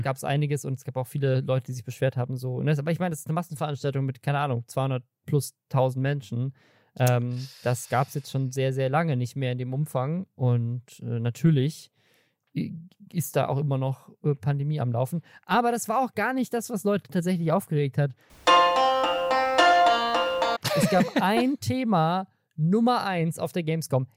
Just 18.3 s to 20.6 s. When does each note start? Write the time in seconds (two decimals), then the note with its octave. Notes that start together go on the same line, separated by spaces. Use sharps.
18.47 F3 F4 F5
18.76 C4
19.04 F3
19.31 C4
19.58 F3 F4 F5
19.86 A#3
20.14 F3
20.42 A#3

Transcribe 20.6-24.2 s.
Es gab ein Thema Nummer eins auf der Gamescom.